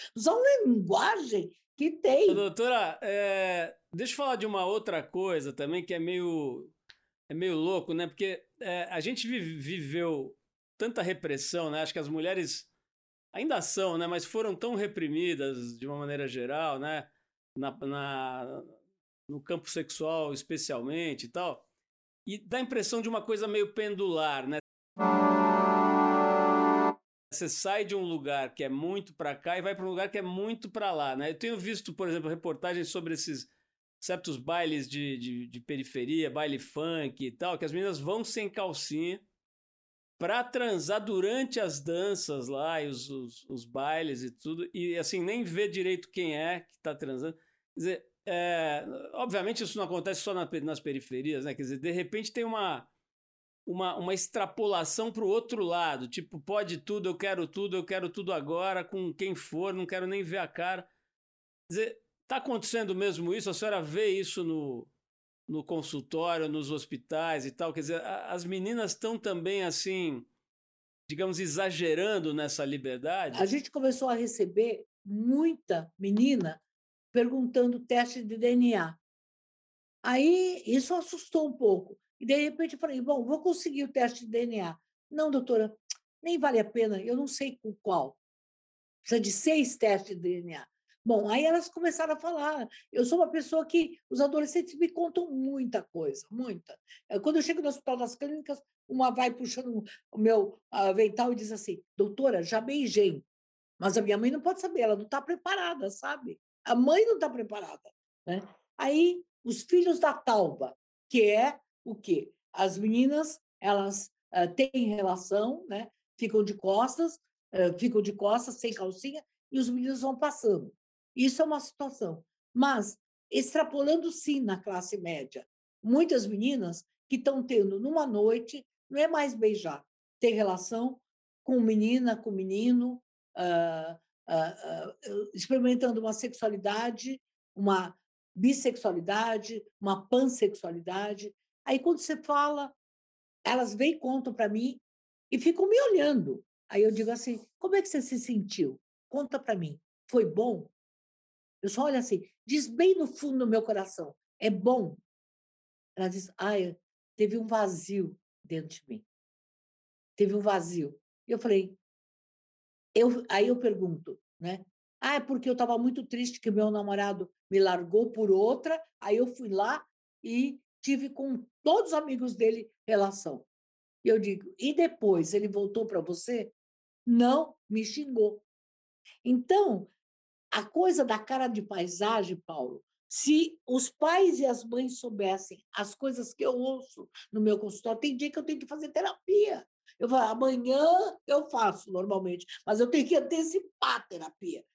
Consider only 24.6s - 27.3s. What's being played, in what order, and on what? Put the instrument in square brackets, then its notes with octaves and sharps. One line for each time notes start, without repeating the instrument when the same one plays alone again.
[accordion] F#3 G3 A3 D4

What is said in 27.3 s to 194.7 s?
Você sai de um lugar que é muito para cá e vai para um lugar que é muito para lá, né? Eu tenho visto, por exemplo, reportagens sobre esses certos bailes de, de, de periferia, baile funk e tal, que as meninas vão sem calcinha para transar durante as danças lá e os, os, os, bailes e tudo, e assim, nem ver direito quem é que está transando. Quer dizer, é, obviamente isso não acontece só na, nas periferias, né? Quer dizer, de repente tem uma, uma, uma extrapolação para o outro lado, tipo, pode tudo, eu quero tudo, eu quero tudo agora, com quem for, não quero nem ver a cara. Quer dizer, está acontecendo mesmo isso? A senhora vê isso no, no consultório, nos hospitais e tal. Quer dizer, as meninas estão também assim, digamos, exagerando nessa liberdade? A gente começou a receber muita menina perguntando teste de DNA. Aí isso assustou um pouco. E de repente eu falei: bom, vou conseguir o teste de DNA. Não, doutora, nem vale a pena, eu não sei com qual. Precisa de seis testes de DNA. Bom, aí elas começaram a falar. Eu sou uma pessoa que os adolescentes me contam muita coisa, muita. É, quando eu chego no Hospital das Clínicas, uma vai puxando o meu avental e diz assim: doutora, já beijei, mas a minha mãe não pode saber, ela não está preparada, sabe? A mãe não está preparada. Né? Aí, os filhos da Tauba, que é o quê? As meninas, elas uh, têm relação, né? ficam de costas, uh, ficam de costas, sem calcinha, e os meninos vão passando. Isso é uma situação. Mas, extrapolando sim na classe média, muitas meninas que estão tendo numa noite, não é mais beijar, ter relação com menina, com menino, uh, uh, uh, experimentando uma sexualidade, uma bissexualidade, uma pansexualidade. Aí, quando você fala, elas vêm e contam para mim e ficam me olhando. Aí eu digo assim: como é que você se sentiu? Conta para mim. Foi bom? Eu só olho assim, diz bem no fundo do meu coração: é bom? Ela diz: ah, teve um vazio dentro de mim. Teve um vazio. E eu falei: eu, aí eu pergunto, né? Ah, é porque eu estava muito triste que meu namorado me largou por outra, aí eu fui lá e tive com todos os amigos dele relação. E eu digo, e depois ele voltou para você? Não, me xingou. Então, a coisa da cara de paisagem, Paulo, se os pais e as mães soubessem as coisas que eu ouço no meu consultório, tem dia que eu tenho que fazer terapia. Eu falo, amanhã eu faço normalmente, mas eu tenho que antecipar a terapia.